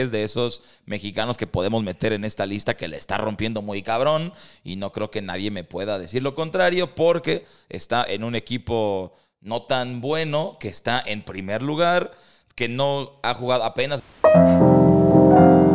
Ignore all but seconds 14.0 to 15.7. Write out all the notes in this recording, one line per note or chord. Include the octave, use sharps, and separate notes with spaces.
D#5
F2 E5
C3 D#3 G3
F2
C3 D#3 G3
F#5
F2 F5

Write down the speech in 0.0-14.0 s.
es de esos mexicanos que podemos meter en esta lista que le está rompiendo muy cabrón y no creo que nadie me pueda decir lo contrario porque está en un equipo no tan bueno, que está en primer lugar, que no ha jugado, apenas